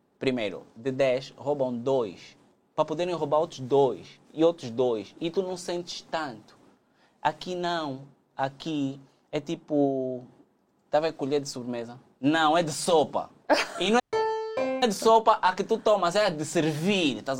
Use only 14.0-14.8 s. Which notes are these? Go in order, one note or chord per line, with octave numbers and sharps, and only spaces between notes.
A4
C4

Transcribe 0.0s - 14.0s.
primeiro, de 10, roubam dois. Para poderem roubar outros dois. E outros dois. E tu não sentes tanto. Aqui não. Aqui é tipo. Estava a colher de sobremesa? Não, é de sopa. E não